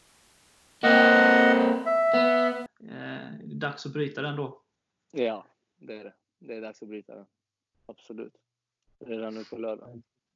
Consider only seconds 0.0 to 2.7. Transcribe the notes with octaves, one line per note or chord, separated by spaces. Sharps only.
A#3 C4 D#5 F#5
E5
B3